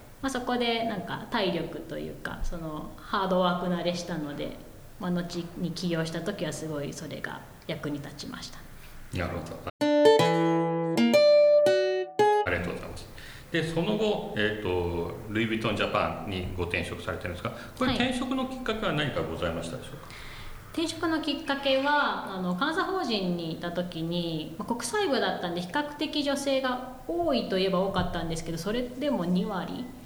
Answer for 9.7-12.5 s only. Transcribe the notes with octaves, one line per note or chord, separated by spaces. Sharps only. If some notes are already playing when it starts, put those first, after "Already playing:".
D4
A4
E3
A#3
D5
F#4
G#4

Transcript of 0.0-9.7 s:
まあ、そこでなんか体力というかそのハードワーク慣れしたので、まあ、後に起業した時はすごいそれが役に立ちました。なるほど。